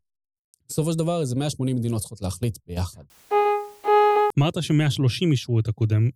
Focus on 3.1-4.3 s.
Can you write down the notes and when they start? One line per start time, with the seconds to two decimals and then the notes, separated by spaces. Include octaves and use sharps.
3.32 G#4
3.86 G#4